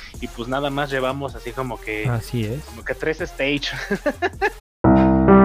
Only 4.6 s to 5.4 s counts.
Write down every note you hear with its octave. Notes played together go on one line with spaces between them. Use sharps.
C2
G3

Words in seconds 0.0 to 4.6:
y pues nada más llevamos así como que, Así es. como que tres stage.